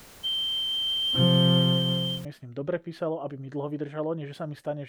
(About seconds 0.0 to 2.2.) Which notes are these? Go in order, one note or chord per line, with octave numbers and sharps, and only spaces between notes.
G7
C3 F3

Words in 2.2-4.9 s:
mi s ním dobre písalo, aby mi dlho vydržalo, nie že sa mi stane,